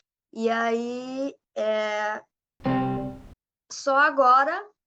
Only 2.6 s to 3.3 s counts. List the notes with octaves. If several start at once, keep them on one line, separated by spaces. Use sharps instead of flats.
C2 C3 G3 C4